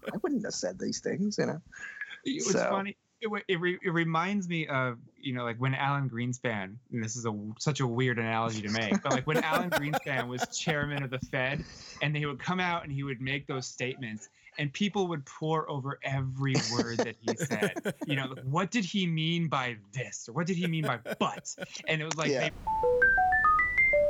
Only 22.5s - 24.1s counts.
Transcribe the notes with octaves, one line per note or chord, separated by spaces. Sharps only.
A5
B4
G6
F#5
A6
D#6
B6
C7
D5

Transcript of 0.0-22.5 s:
i wouldn't have said these things you know It was So- funny. It, it, re, it reminds me of you know like when Alan Greenspan. And this is a such a weird analogy to make, but like when Alan Greenspan was chairman of the Fed, and he would come out and he would make those statements, and people would pour over every word that he said. You know, like, what did he mean by this, or what did he mean by but? And it was like Yeah.